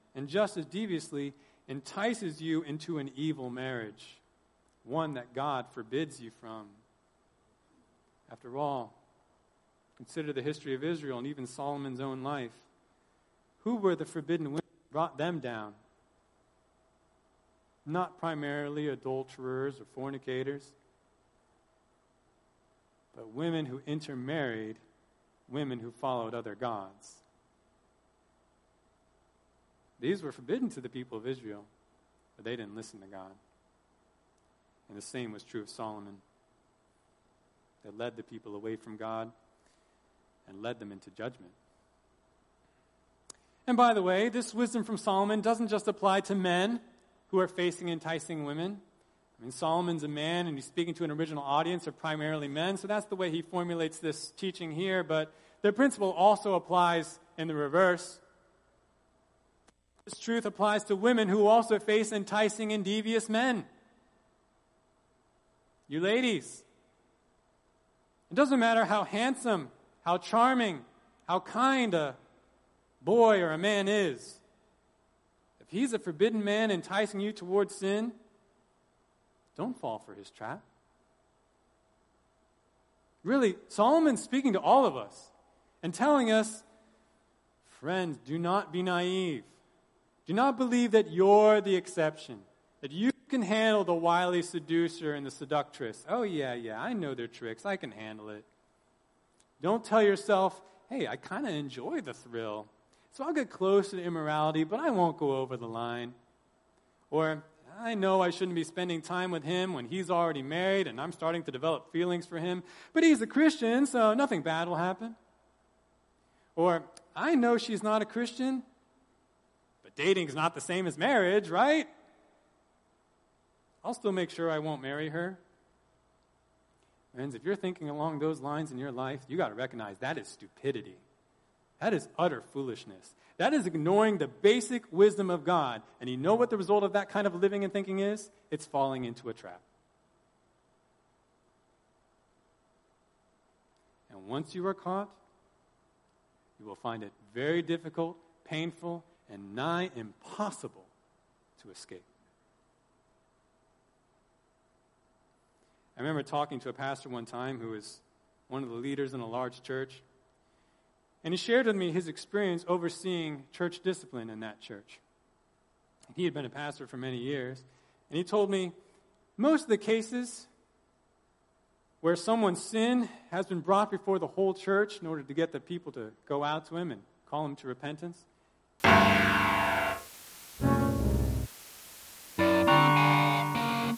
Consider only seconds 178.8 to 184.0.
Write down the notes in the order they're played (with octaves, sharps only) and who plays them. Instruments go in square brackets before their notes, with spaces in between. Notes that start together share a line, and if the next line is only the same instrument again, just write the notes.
[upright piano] G#1 D2 G2
[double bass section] F1 A#2 A3 C#4
C2 G#2
[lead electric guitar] F#2 [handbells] E4 D5
[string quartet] D3 G3 [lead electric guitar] C4 [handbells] A#5 C#6 F#6
[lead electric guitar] F5 G#5
C#3 A#3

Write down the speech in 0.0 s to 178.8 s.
and just as deviously, entices you into an evil marriage, one that God forbids you from. After all, consider the history of Israel and even Solomon's own life. Who were the forbidden women? brought them down. Not primarily adulterers or fornicators, but women who intermarried women who followed other gods. These were forbidden to the people of Israel, but they didn't listen to God. And the same was true of Solomon. They led the people away from God and led them into judgment. And by the way, this wisdom from Solomon doesn't just apply to men who are facing enticing women. I mean, Solomon's a man and he's speaking to an original audience of primarily men, so that's the way he formulates this teaching here, but the principle also applies in the reverse. This truth applies to women who also face enticing and devious men. You ladies, it doesn't matter how handsome, how charming, how kind a boy or a man is, if he's a forbidden man enticing you towards sin, don't fall for his trap. Really, Solomon's speaking to all of us and telling us, friends, do not be naive. Do not believe that you're the exception, that you can handle the wily seducer and the seductress. Oh, yeah, yeah, I know their tricks. I can handle it. Don't tell yourself, hey, I kind of enjoy the thrill. So I'll get close to immorality, but I won't go over the line. Or, I know I shouldn't be spending time with him when he's already married and I'm starting to develop feelings for him, but he's a Christian, so nothing bad will happen. Or, I know she's not a Christian, but dating's not the same as marriage, right? I'll still make sure I won't marry her. Friends, if you're thinking along those lines in your life, you got to recognize that is stupidity. That is utter foolishness. That is ignoring the basic wisdom of God. And you know what the result of that kind of living and thinking is? It's falling into a trap. And once you are caught, you will find it very difficult, painful, and nigh impossible to escape. I remember talking to a pastor one time who was one of the leaders in a large church. And he shared with me his experience overseeing church discipline in that church. He had been a pastor for many years. And he told me most of the cases where someone's sin has been brought before the whole church in order to get the people to go out to him and call him to repentance,